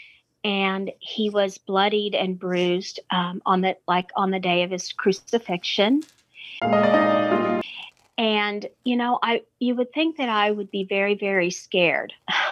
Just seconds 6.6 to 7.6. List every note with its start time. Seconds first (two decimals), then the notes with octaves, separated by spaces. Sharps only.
6.62 A#2 G#3 F5
6.73 D#5
6.83 D5
6.94 D#4 D#5
7.31 A#2 G3 F4 F5